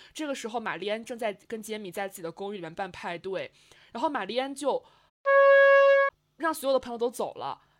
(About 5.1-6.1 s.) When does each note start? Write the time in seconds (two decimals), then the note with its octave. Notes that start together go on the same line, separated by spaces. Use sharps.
5.27 C#5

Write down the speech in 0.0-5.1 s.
这个时候，玛丽安正在跟杰米在自己的公寓里面办派对，然后玛丽安就